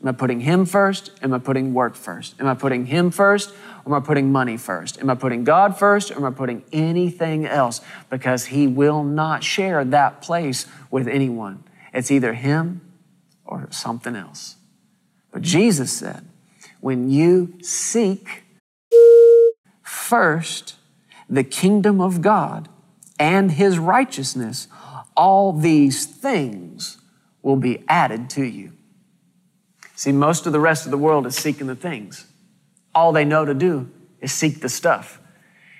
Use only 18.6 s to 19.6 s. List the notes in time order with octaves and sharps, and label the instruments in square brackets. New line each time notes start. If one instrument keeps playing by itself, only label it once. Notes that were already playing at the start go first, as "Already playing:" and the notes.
[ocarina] A#4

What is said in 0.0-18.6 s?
Am I putting Him first? Am I putting work first? Am I putting Him first? Or am I putting money first? Am I putting God first? Or am I putting anything else? Because He will not share that place with anyone. It's either Him or something else. But Jesus said, when you seek